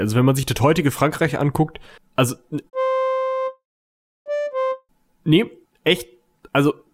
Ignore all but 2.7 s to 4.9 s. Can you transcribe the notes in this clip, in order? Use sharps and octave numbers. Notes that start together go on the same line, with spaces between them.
C5
D5
C5